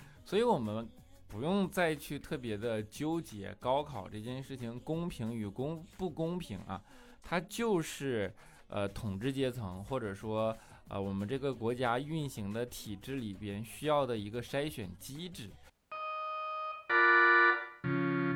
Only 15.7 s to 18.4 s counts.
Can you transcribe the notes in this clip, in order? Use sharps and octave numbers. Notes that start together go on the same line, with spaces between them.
D#5
F4 A#4 D5 F#5 A5 B5
C#3 F3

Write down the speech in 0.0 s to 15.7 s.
所以我们不用再去特别的纠结高考这件事情公平与公不公平啊，它就是呃统治阶层或者说。呃，我们这个国家运行的体制里边需要的一个筛选机制，